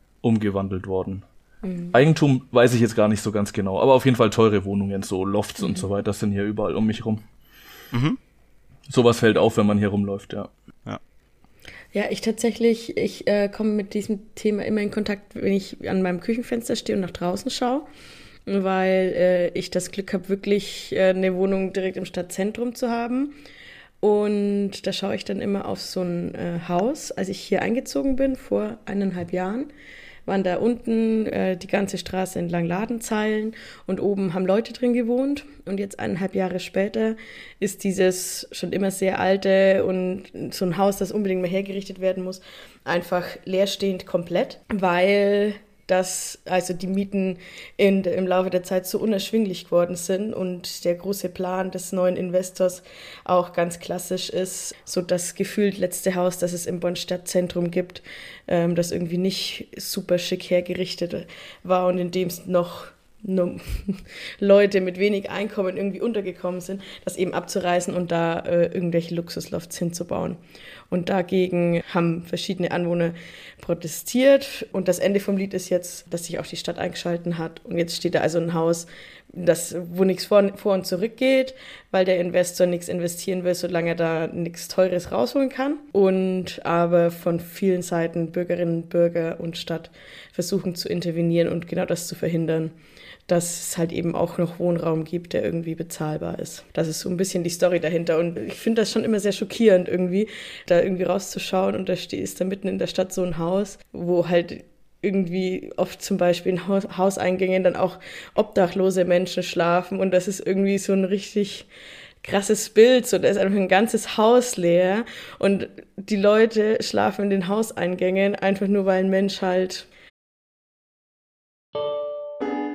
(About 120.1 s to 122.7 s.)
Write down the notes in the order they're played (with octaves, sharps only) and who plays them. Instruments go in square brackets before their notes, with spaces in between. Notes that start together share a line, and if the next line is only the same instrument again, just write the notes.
[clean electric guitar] A4 D5
[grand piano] B3 D4 G#4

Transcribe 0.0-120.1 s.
umgewandelt worden. Mhm. Eigentum weiß ich jetzt gar nicht so ganz genau, aber auf jeden Fall teure Wohnungen, so Lofts mhm. und so weiter sind hier überall um mich rum. Mhm. Sowas fällt auf, wenn man hier rumläuft, ja. Ja, ja ich tatsächlich, ich äh, komme mit diesem Thema immer in Kontakt, wenn ich an meinem Küchenfenster stehe und nach draußen schaue, weil äh, ich das Glück habe, wirklich äh, eine Wohnung direkt im Stadtzentrum zu haben. Und da schaue ich dann immer auf so ein äh, Haus, als ich hier eingezogen bin, vor eineinhalb Jahren waren da unten äh, die ganze Straße entlang Ladenzeilen und oben haben Leute drin gewohnt. Und jetzt eineinhalb Jahre später ist dieses schon immer sehr alte und so ein Haus, das unbedingt mal hergerichtet werden muss, einfach leerstehend komplett, weil dass also die Mieten in, im Laufe der Zeit so unerschwinglich geworden sind und der große Plan des neuen Investors auch ganz klassisch ist, so das gefühlt letzte Haus, das es im Bonn Stadtzentrum gibt, ähm, das irgendwie nicht super schick hergerichtet war und in dem es noch Leute mit wenig Einkommen irgendwie untergekommen sind, das eben abzureißen und da äh, irgendwelche Luxuslofts hinzubauen. Und dagegen haben verschiedene Anwohner protestiert. Und das Ende vom Lied ist jetzt, dass sich auch die Stadt eingeschalten hat. Und jetzt steht da also ein Haus, das, wo nichts vor, vor und zurück geht, weil der Investor nichts investieren will, solange er da nichts Teures rausholen kann. Und aber von vielen Seiten Bürgerinnen, Bürger und Stadt versuchen zu intervenieren und genau das zu verhindern dass es halt eben auch noch Wohnraum gibt, der irgendwie bezahlbar ist. Das ist so ein bisschen die Story dahinter. Und ich finde das schon immer sehr schockierend, irgendwie, da irgendwie rauszuschauen und da ist da mitten in der Stadt so ein Haus, wo halt irgendwie oft zum Beispiel in Hauseingängen dann auch obdachlose Menschen schlafen und das ist irgendwie so ein richtig krasses Bild, so da ist einfach ein ganzes Haus leer und die Leute schlafen in den Hauseingängen einfach nur, weil ein Mensch halt